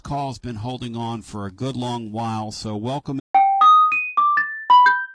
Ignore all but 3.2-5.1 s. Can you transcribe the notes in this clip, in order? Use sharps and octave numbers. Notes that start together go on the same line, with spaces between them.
G5
D#6
D#7
D6
A6
B5
G6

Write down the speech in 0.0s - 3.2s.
call's been holding on for a good long while. So welcome